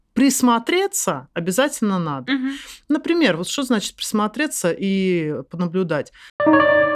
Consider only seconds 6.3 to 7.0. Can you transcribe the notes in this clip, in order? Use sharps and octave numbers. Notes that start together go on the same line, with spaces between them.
D5
D#4
C#5
D5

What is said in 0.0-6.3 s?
присмотреться обязательно надо. Мгм. Например, вот что значит присмотреться и понаблюдать?